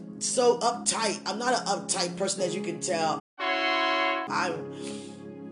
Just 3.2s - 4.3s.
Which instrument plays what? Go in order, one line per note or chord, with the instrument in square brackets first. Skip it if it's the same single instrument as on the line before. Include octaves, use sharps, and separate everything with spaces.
[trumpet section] C#4 E4 F#4 C#5 F#5 C6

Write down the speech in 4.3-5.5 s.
I'm,